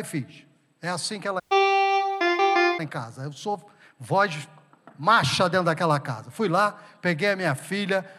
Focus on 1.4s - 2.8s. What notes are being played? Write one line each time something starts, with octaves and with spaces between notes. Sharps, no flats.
G4
F4
G4
F4